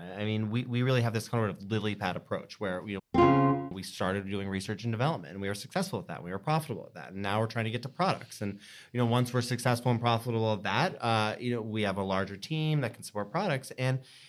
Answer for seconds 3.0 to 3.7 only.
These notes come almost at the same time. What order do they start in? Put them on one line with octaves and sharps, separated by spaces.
C4 F4 C#3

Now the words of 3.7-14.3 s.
we started doing research and development, and we were successful at that. We were profitable at that, and now we're trying to get to products. And you know, once we're successful and profitable at that, uh, you know, we have a larger team that can support products, and